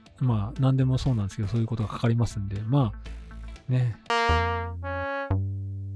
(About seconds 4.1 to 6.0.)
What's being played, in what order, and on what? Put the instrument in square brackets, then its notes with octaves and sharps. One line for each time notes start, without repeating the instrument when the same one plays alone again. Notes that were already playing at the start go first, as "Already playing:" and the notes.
Already playing: [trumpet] A#3
[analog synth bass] E2
F2
[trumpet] C#4
[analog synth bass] G2